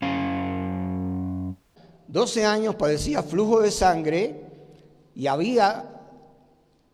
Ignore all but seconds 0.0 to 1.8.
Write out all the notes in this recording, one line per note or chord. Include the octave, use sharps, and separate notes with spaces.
F#2 C#4 F5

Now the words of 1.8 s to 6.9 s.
12 años padecía flujo de sangre y había,